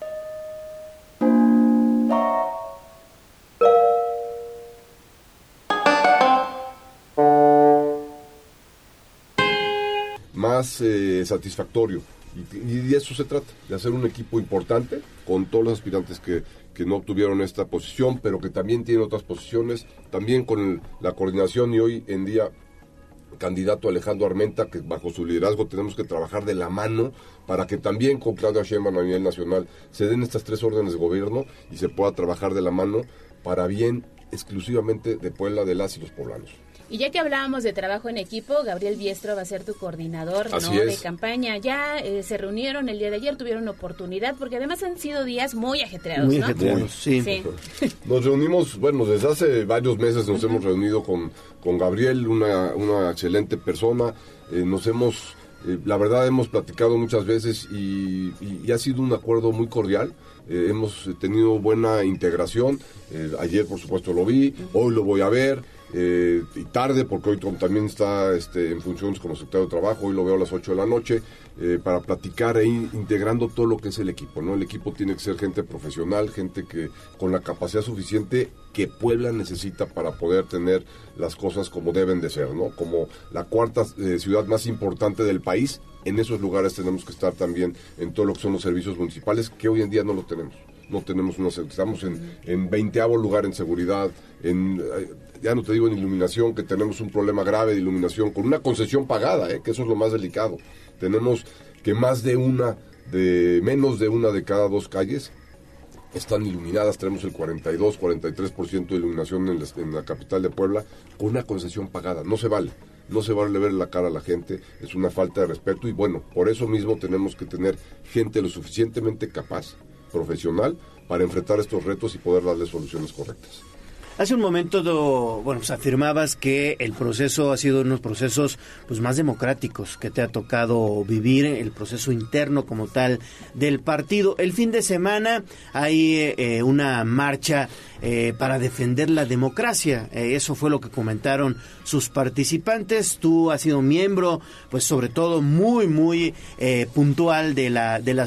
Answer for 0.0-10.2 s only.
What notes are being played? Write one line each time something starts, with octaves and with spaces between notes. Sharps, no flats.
D#5
A#3 D4 F4 C5 G#5
C#5 D#5 E5 F#5 A#5 C#6
A#4 D5 F5
G#4
D4
F#5
C4
D3
G#4 C5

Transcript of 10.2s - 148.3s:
más eh, satisfactorio. Y, de eso se trata, de hacer un equipo importante con todos los aspirantes que, que no obtuvieron esta posición, pero que también tienen otras posiciones, también con la coordinación y hoy en día candidato Alejandro Armenta, que bajo su liderazgo tenemos que trabajar de la mano para que también con Claudia Sheinbaum a nivel nacional se den estas tres órdenes de gobierno y se pueda trabajar de la mano para bien exclusivamente de Puebla, de las y los poblanos. Y ya que hablábamos de trabajo en equipo, Gabriel Biestro va a ser tu coordinador de campaña. Ya eh, se reunieron el día de ayer, tuvieron oportunidad, porque además han sido días muy ajetreados, Muy ¿no? ajetreados, sí. Nos reunimos, bueno, desde hace varios meses nos hemos reunido con, con Gabriel, una, una excelente persona. Eh, nos hemos, eh, la verdad, hemos platicado muchas veces y, y- y ha sido un acuerdo muy cordial. Eh, hemos tenido buena integración. Eh, ayer, por supuesto, lo vi, hoy lo voy a ver. Eh, y tarde, porque hoy también está este, en funciones como secretario de Trabajo, hoy lo veo a las 8 de la noche, eh, para platicar e in- integrando todo lo que es el equipo. ¿no? El equipo tiene que ser gente profesional, gente que con la capacidad suficiente que Puebla necesita para poder tener las cosas como deben de ser, ¿no? Como la cuarta eh, ciudad más importante del país, en esos lugares tenemos que estar también en todo lo que son los servicios municipales, que hoy en día no lo tenemos. No tenemos una, estamos en, en 20 lugar en seguridad, en, eh, ya no te digo en iluminación, que tenemos un problema grave de iluminación, con una concesión pagada, ¿eh? que eso es lo más delicado. Tenemos que más de una, de menos de una de cada dos calles están iluminadas, tenemos el 42, 43% de iluminación en la, en la capital de Puebla con una concesión pagada, no se vale, no se vale ver la cara a la gente, es una falta de respeto y bueno, por eso mismo tenemos que tener gente lo suficientemente capaz, profesional, para enfrentar estos retos y poder darle soluciones correctas. Hace un momento, bueno, pues afirmabas que el proceso ha sido uno de los procesos pues más democráticos que te ha tocado vivir, el proceso interno como tal del partido. El fin de semana hay eh, una marcha eh, para defender la democracia. Eh, eso fue lo que comentaron sus participantes. Tú has sido miembro, pues sobre todo muy, muy eh, puntual de la, de la